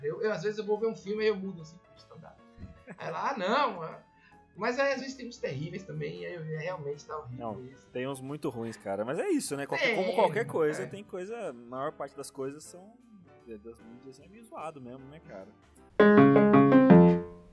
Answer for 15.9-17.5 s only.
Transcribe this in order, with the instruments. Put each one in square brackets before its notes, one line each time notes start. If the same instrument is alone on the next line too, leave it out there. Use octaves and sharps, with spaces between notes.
[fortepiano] G#3
C#3
G#3
C#3
C4
F2